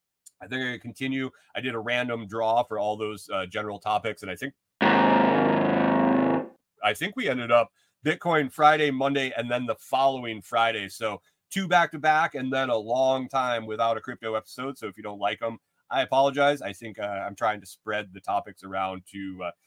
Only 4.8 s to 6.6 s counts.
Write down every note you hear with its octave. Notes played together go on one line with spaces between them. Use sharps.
D#2 G#2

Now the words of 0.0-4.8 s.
I think I continue. I did a random draw for all those uh, general topics, and I think